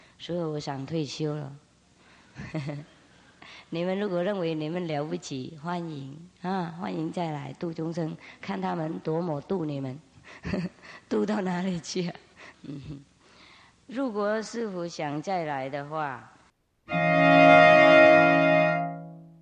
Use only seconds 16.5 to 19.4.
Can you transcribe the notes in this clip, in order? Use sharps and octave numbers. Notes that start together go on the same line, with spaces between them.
E3 C#4 D#5 F5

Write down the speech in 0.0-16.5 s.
所以我想退休了。你们如果认为你们了不起，欢迎啊，欢迎再来度众生，看他们多么度你们，度到哪里去啊？嗯。如果师傅想再来的话，